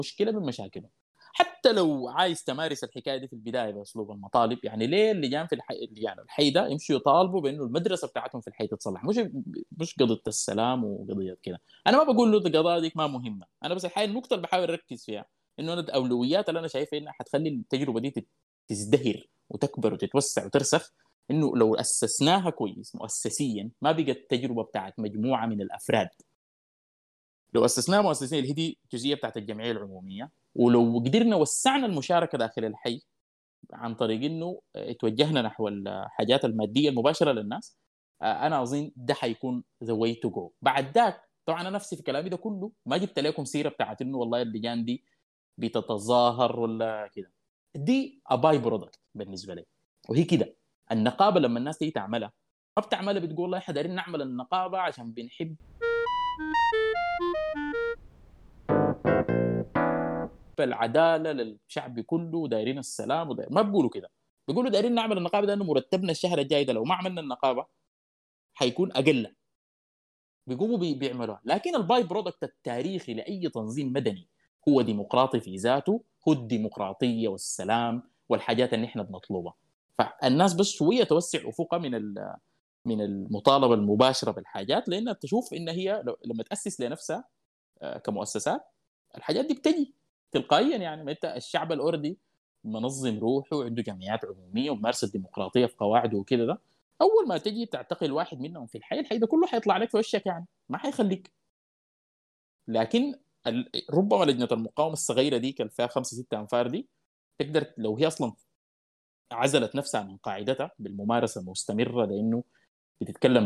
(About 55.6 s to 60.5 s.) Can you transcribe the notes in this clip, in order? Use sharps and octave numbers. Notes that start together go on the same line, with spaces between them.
A#4
B5
D#4
A#5
A4
F5
F4
D#5
D4
A#4
G#1 D3 B3
G#1 E2 F#4 C5 E5 F5
A#1 C5
E3 B3 C#4 D4